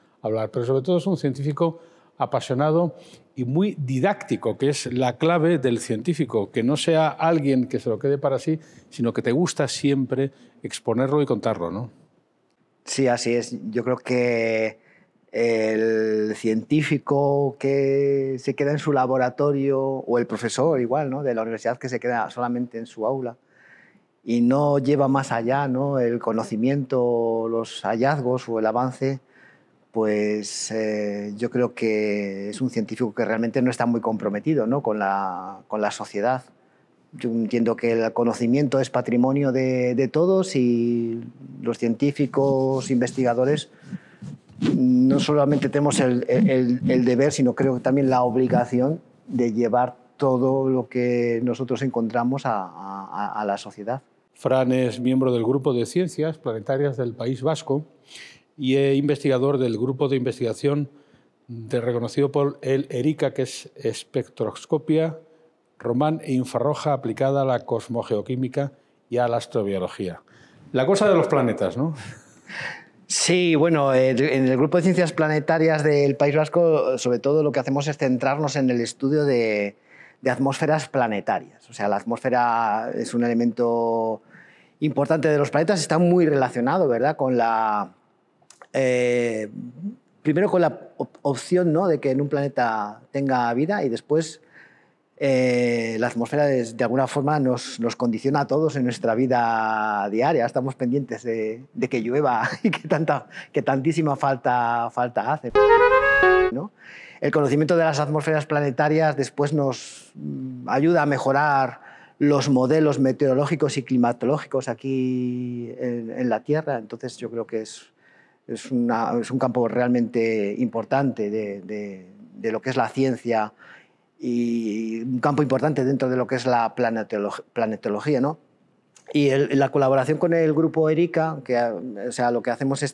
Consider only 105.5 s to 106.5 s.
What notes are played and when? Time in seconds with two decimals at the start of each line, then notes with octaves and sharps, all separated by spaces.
105.55 G#4 C5
105.68 A#4
105.78 G#4 B4
105.89 C5
106.00 C#5
106.23 F#4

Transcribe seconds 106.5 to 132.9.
¿no? El conocimiento de las atmósferas planetarias después nos mm, ayuda a mejorar los modelos meteorológicos y climatológicos aquí en, en la Tierra. Entonces yo creo que es, es, una, es un campo realmente importante de, de, de lo que es la ciencia y un campo importante dentro de lo que es la planetología, ¿no? Y el, la colaboración con el grupo ERICA, que o sea, lo que hacemos es